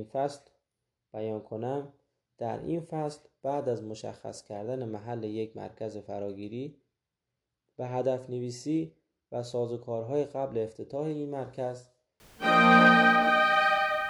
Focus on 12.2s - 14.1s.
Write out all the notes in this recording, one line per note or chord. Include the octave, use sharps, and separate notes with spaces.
F3 A#3 D4 D#5 G5
D#5 G5